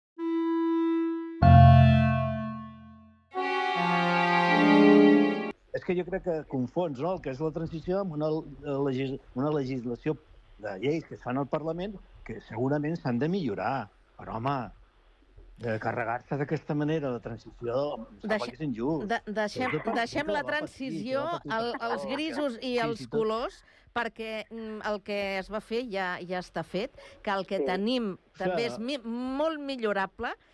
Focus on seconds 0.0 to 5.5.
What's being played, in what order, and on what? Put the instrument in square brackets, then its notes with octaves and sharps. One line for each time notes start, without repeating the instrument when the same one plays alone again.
[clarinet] E4
[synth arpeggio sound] F2 C3 F5 [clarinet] A3
[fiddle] C#4 G4 [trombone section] F#4
[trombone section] F3
[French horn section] G#3 A3 D4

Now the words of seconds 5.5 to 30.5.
és que jo crec que confons no, el que és la transició amb una, eh, legis, una legislació de lleis que es fan al Parlament que segurament s'han de millorar. Però, home, de carregar-se d'aquesta manera la transició Deixe- que és injust. De, deixem, per deixem la transició, el, això. grisos i els i tot- colors, perquè mm, el que es va fer ja ja està fet, que el que Sí. tenim també és mi molt millorable,